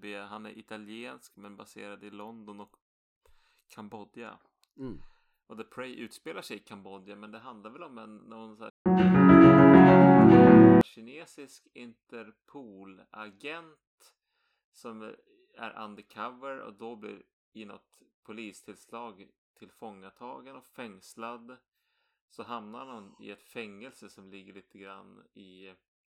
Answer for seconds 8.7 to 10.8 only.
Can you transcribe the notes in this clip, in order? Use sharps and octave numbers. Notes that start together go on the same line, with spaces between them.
F#3
F#3
C#3
E4
C#3
C#3
F#3
C#4
F#3
A2
B3
A2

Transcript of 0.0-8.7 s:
Han är italiensk men baserad i London och Kambodja. Mm. Och The Prey utspelar sig i Kambodja men det handlar väl om en någon så